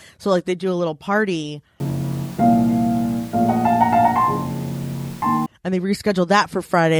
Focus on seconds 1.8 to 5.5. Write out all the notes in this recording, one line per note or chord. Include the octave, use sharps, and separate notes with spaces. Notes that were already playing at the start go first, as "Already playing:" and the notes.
Already playing: F#1 F2 C#3
C2 A#2 F3 F5
A#1 A#2 F3 A3 F5
D#5 F#5
F5 A5
F#5 A#5
F5 A5
F#5 A#5
A5 C6
F#1 F2 C#3
D#3 A#3 A5 C6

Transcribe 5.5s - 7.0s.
and they rescheduled that for Friday.